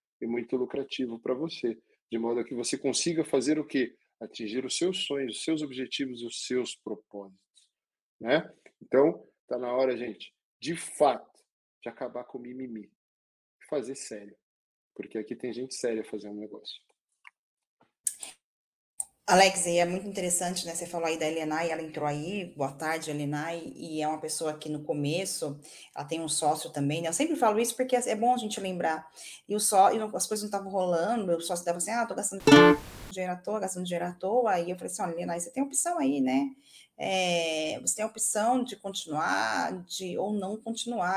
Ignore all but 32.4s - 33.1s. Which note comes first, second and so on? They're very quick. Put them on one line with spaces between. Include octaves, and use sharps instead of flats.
A4 D4 F3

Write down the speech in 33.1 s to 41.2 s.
dinheiro à toa, gastando dinheiro à toa, aí eu falei assim, olha, Elenai, você tem opção aí, né? É, você tem a opção de continuar de, ou não continuar.